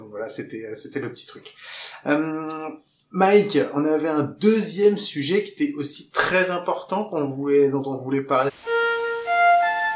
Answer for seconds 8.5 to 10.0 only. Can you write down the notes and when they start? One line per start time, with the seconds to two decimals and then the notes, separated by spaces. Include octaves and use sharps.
8.65 A#4
9.26 F5
9.63 A5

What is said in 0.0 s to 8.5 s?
Donc voilà c'était c'était le petit truc Mike, on avait un deuxième sujet qui était aussi très important dont on voulait parler